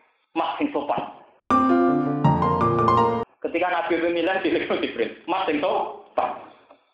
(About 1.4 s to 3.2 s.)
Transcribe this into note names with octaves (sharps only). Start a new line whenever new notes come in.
C4 D6
F4
D3
D3
F2 A#5
A#3 C6
A#2 D6
A3 D6
C6
A#3 A#5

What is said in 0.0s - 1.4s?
Mas sing sopan.